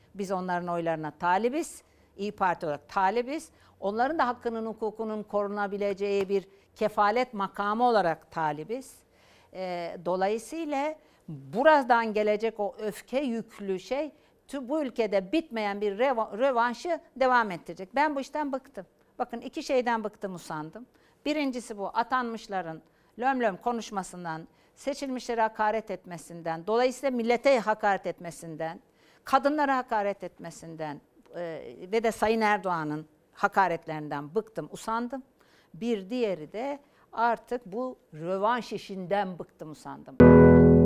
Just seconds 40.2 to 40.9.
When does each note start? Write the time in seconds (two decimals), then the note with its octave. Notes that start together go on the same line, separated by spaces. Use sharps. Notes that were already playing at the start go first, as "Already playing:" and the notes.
Already playing: E2 B2 G#3 B4